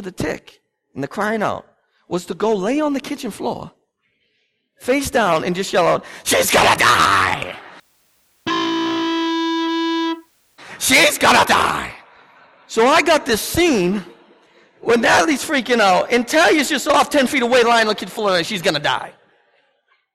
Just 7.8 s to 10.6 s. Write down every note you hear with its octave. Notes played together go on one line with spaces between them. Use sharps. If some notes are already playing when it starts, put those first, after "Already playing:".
E4 C6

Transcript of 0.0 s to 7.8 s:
the tick and the crying out was to go lay on the kitchen floor, face down, and just yell out, She's gonna die!